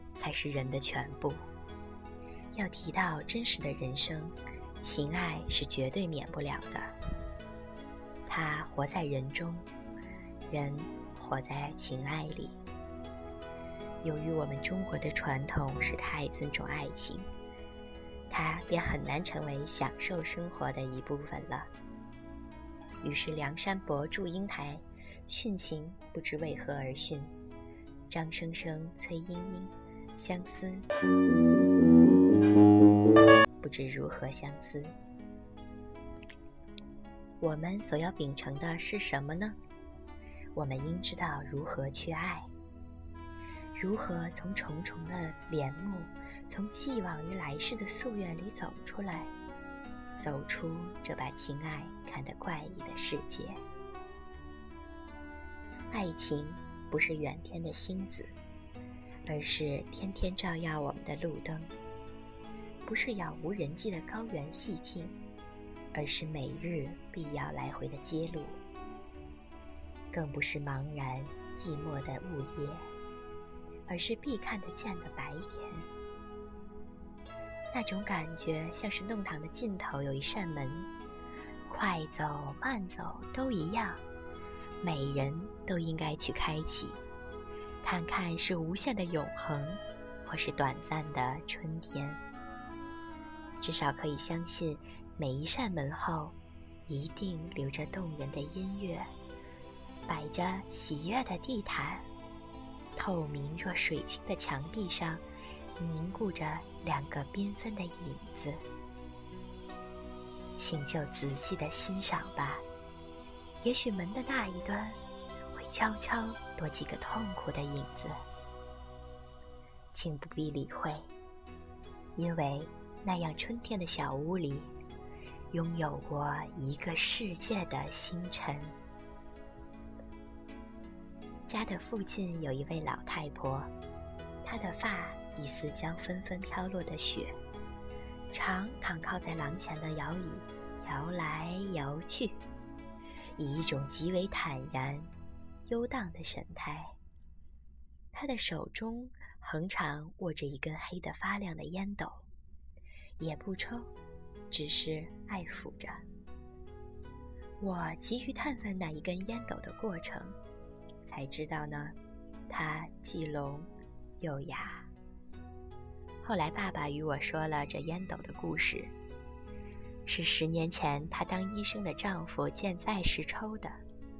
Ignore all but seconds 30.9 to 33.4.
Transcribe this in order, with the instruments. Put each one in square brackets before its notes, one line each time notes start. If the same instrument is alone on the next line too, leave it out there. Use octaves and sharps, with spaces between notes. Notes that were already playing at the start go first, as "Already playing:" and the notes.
Already playing: [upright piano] D5
[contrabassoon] F#2
E2
F#2
E2
F#2
G#2
G#2
G#2
A2
[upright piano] D5
C#5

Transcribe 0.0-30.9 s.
才是人的全部。要提到真实的人生，情爱是绝对免不了的。他活在人中，人活在情爱里。由于我们中国的传统是太尊重爱情。它便很难成为享受生活的一部分了。于是梁山伯祝英台，殉情不知为何而殉；张生生、崔莺莺，相思